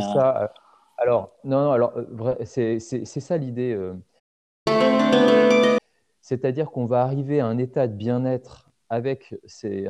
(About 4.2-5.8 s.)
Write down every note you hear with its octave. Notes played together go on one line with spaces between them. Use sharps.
A3
C4
D4
B3
A3
D6
D#5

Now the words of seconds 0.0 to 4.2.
C'est ça. Alors, non, non, alors, c'est, c'est, ça l'idée.